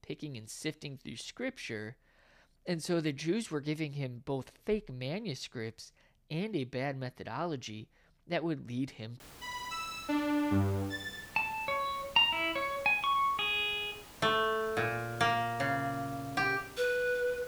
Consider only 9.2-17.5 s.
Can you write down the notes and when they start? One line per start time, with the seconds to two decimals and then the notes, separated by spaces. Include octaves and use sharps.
9.41 B5
9.70 E6
10.09 D4
10.51 G2
10.90 A6
11.36 A5
11.68 C#5
12.16 A#5
12.32 E4
12.55 C#5
12.86 G#5
13.04 C#6
13.39 G#4
14.22 A3
14.77 A#2
15.21 A#3
15.60 C#3
16.37 G4
16.77 B4